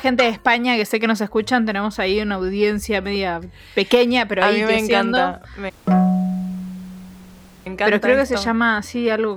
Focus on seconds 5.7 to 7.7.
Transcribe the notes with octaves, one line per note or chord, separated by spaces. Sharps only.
F#3 F#5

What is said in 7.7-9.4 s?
encanta. Pero creo que se llama así algo